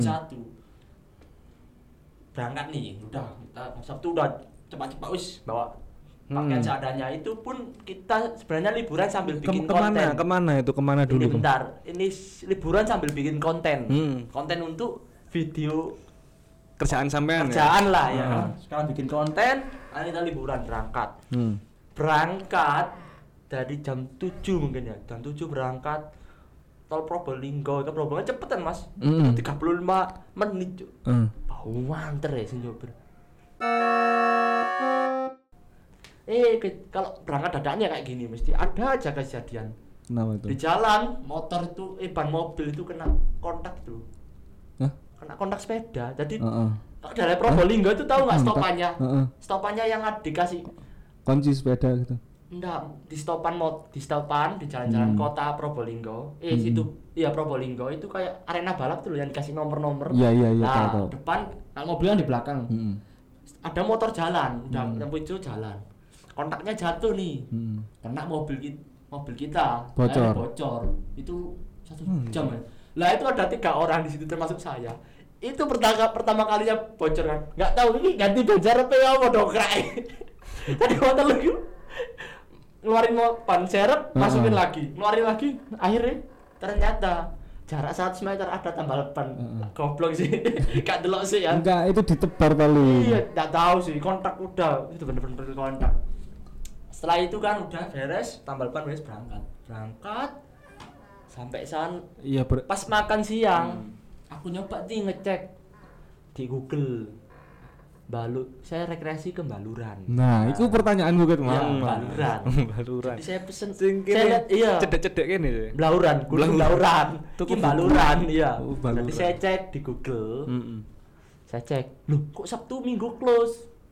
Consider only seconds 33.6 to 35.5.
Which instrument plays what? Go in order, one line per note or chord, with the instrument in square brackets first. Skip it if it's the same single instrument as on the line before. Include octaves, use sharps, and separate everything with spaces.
[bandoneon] A#3 E6 [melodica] D5 F#5
[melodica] F#4 C#5 D5
[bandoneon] C4